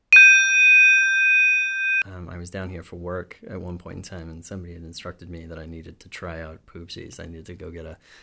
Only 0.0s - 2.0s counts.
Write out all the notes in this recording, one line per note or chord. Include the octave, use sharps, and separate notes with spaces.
G6 D#7